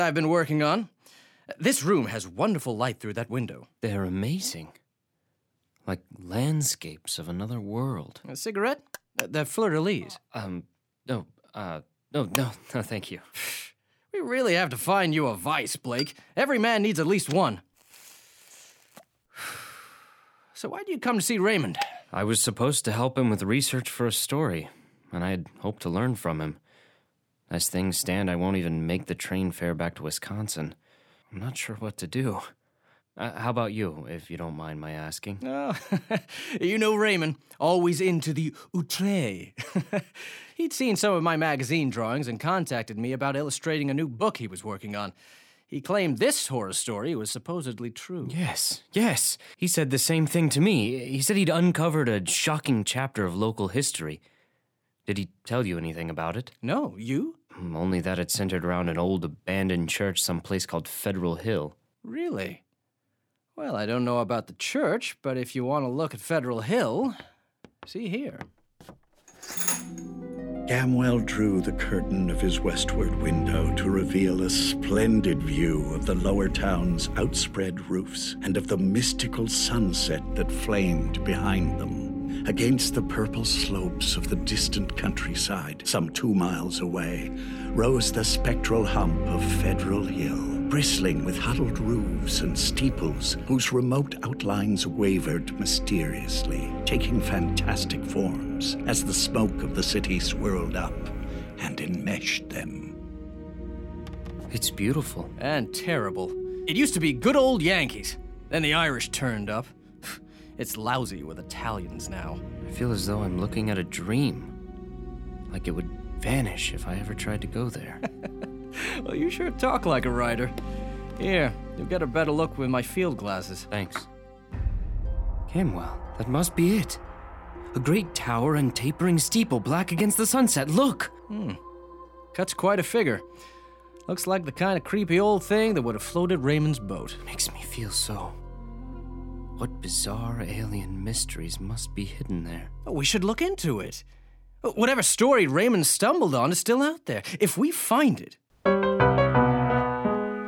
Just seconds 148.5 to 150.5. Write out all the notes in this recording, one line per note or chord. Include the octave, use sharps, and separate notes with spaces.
G3 C#5
C5
C2 B4
C#5
B2 B4
B3
G#3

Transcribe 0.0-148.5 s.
I've been working on. This room has wonderful light through that window. They're amazing. Like landscapes of another world. A cigarette? Uh, The fleur de lis. Um, no, uh, no, no, no, thank you. We really have to find you a vice, Blake. Every man needs at least one. So why do you come to see Raymond? I was supposed to help him with research for a story, and I had hoped to learn from him. As things stand, I won't even make the train fare back to Wisconsin. I'm not sure what to do. Uh, how about you, if you don't mind my asking? Oh, you know Raymond, always into the outre. He'd seen some of my magazine drawings and contacted me about illustrating a new book he was working on. He claimed this horror story was supposedly true. Yes, yes. He said the same thing to me. He said he'd uncovered a shocking chapter of local history. Did he tell you anything about it? No, you? Hmm, Only that it centered around an old abandoned church someplace called Federal Hill. Really? Well, I don't know about the church, but if you want to look at Federal Hill, see here. Gamwell drew the curtain of his westward window to reveal a splendid view of the lower town's outspread roofs and of the mystical sunset that flamed behind them. Against the purple slopes of the distant countryside, some two miles away, rose the spectral hump of Federal Hill, bristling with huddled roofs and steeples whose remote outlines wavered mysteriously, taking fantastic forms as the smoke of the city swirled up and enmeshed them. It's beautiful. And terrible. It used to be good old Yankees. Then the Irish turned up. It's lousy with Italians now. I feel as though I'm looking at a dream. Like it would vanish if I ever tried to go there. Well, you sure talk like a writer. Here, you'll get a better look with my field glasses. Thanks. Gamwell, that must be it. A great tower and tapering steeple black against the sunset. Look! Hmm. Cuts quite a figure. Looks like the kind of creepy old thing that would have floated Raymond's boat. Makes me feel so. What bizarre alien mysteries must be hidden there? Oh, we should look into it. Whatever story Raymond stumbled on is still out there. If we find it,